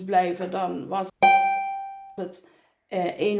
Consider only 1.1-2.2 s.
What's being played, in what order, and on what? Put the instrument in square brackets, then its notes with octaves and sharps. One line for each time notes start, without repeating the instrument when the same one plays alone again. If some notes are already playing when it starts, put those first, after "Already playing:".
[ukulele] G5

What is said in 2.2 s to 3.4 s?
het, één